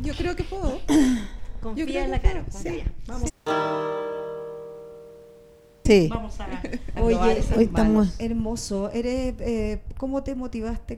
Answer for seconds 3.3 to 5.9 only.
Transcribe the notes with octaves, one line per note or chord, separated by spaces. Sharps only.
D#3 G3 E4